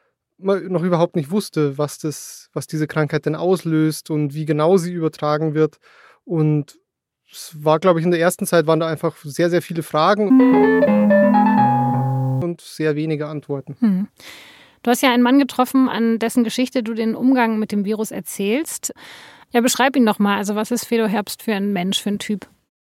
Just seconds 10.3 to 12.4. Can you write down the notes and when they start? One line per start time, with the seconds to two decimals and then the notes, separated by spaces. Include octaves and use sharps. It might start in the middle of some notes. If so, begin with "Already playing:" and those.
Already playing: C4
10.40 B4
10.52 F2 G#4
10.63 A4
10.82 D5
10.87 G#3 C5
11.10 D5
11.23 B3
11.34 G#5
11.46 A5
11.58 C3 G#5
11.94 C3